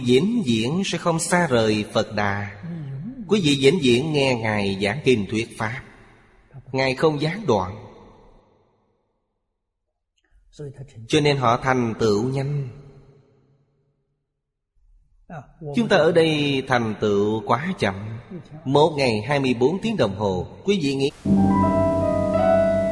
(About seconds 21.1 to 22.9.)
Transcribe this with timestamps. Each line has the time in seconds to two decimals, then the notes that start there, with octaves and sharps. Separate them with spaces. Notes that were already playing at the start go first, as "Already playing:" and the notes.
21.25 G1 F#2 D#3 G3
21.37 G5
21.50 B5
21.63 E5
22.01 D#5
22.34 E5
22.39 F#5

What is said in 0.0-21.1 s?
diễn diễn sẽ không xa rời Phật Đà. Quý vị diễn diễn nghe Ngài giảng kinh thuyết Pháp. Ngài không gián đoạn. Cho nên họ thành tựu nhanh. Chúng ta ở đây thành tựu quá chậm. Một ngày 24 tiếng đồng hồ. Quý vị nghỉ